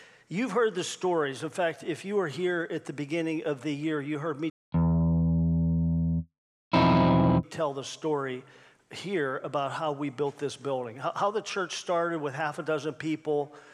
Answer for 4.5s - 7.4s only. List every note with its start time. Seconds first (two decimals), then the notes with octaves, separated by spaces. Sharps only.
4.74 E2
6.73 B1 E2 F3 C4 D#4 E4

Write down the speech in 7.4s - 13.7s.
tell the story here about how we built this building, how, the church started with half a dozen people